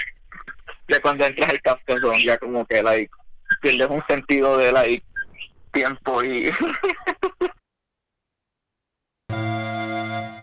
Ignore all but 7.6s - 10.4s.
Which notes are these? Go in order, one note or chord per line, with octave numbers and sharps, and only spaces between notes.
A2 F5